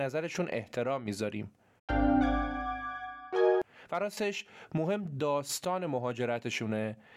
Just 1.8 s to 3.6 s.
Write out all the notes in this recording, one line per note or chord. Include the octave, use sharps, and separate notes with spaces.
G#1 C4 D4 F5 G5
F#5 D6 G#6
F#4 A#4 D#5 G#5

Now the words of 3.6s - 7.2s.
و راستش مهم داستان مهاجرتشونه